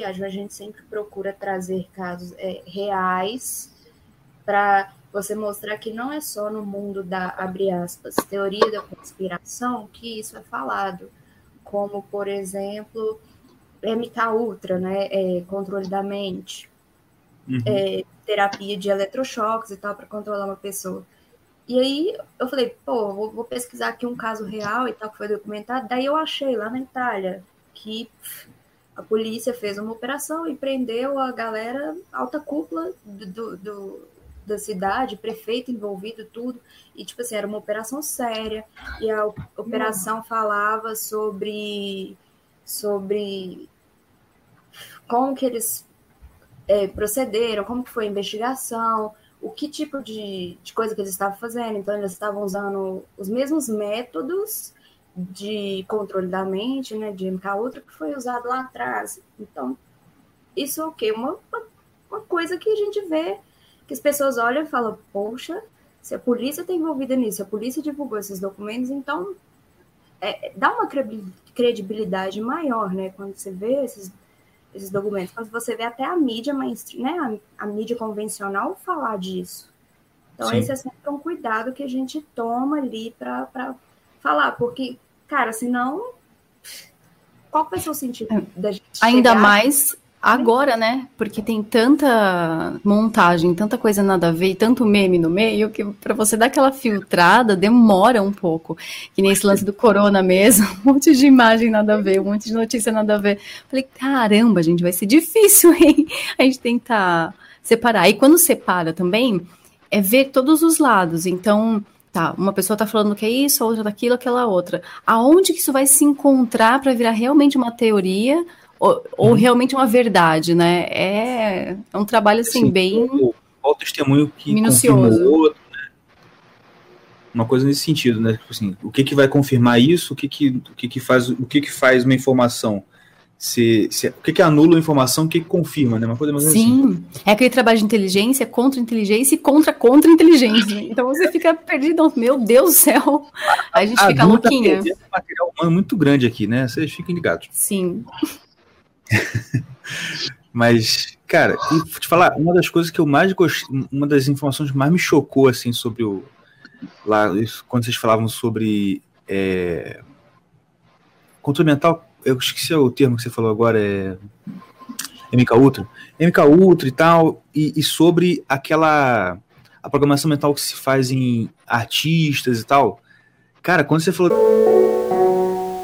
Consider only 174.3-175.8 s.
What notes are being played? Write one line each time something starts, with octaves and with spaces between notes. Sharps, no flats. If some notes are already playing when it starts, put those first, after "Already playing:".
Already playing: A3 A4 B4 C#5
F#4
F#3 F#5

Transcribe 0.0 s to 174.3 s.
a Ju, a gente sempre procura trazer casos é, reais para você mostrar que não é só no mundo da, abre aspas, teoria da conspiração que isso é falado, como, por exemplo, MK Ultra, né, é, controle da mente, uhum. é, terapia de eletrochoques e tal, para controlar uma pessoa. E aí eu falei, pô, vou, vou, pesquisar aqui um caso real e tal, que foi documentado. Daí eu achei lá na Itália que a polícia fez uma operação e prendeu a galera, alta cúpula do, do, da cidade, prefeito envolvido, tudo. E, tipo assim, era uma operação séria. E a operação falava sobre, sobre como que eles é, procederam, como que foi a investigação, o que tipo de, de coisa que eles estavam fazendo. Então, eles estavam usando os mesmos métodos de controle da mente, né, de MK Ultra, que foi usado lá atrás. Então, isso é o quê? Uma, uma coisa que a gente vê, que as pessoas olham e falam, poxa, se a polícia está envolvida nisso, a polícia divulgou esses documentos, então é, dá uma credibilidade maior, né, quando você vê esses esses documentos. Quando você vê até a mídia mainstream, né, a, a mídia convencional falar disso. Então, Sim. esse é sempre um cuidado que a gente toma ali para falar, porque, cara, senão, qual vai ser o sentido é. da gente? Ainda mais Agora, né? Porque tem tanta montagem, tanta coisa nada a ver, tanto meme no meio, que para você dar aquela filtrada demora um pouco. Que nem esse lance do corona mesmo, um monte de imagem nada a ver, um monte de notícia nada a ver. Falei, caramba, gente, vai ser difícil, hein? A gente tentar separar. E quando separa também, é ver todos os lados. Então, tá, uma pessoa tá falando que é isso, outra daquilo, aquela outra. Aonde que isso vai se encontrar para virar realmente uma teoria? Ou, ou, realmente uma verdade, né? É, é um trabalho assim, assim bem. Qual testemunho que minucioso. o outro, né? Uma coisa nesse sentido, né? Tipo assim, o que, que vai confirmar isso? O que, que, o que, que faz o que, que faz uma informação? Se, se, o que, que anula a informação, o que, que confirma, né? Uma coisa mais Sim, assim. é aquele trabalho de inteligência, contra inteligência e contra contra inteligência. Então você fica perdido, meu Deus do céu. A gente a fica louquinha. Tá material humano muito grande aqui, né? Vocês fiquem ligados. Sim. Mas, cara, e vou te falar, uma das coisas que eu mais gostei, uma das informações que mais me chocou, assim, sobre o. Lá, quando vocês falavam sobre. É, controle mental, eu esqueci o termo que você falou agora, é. MK Ultra. MK Ultra e tal, e, e sobre aquela. A programação mental que se faz em artistas e tal. Cara, quando você falou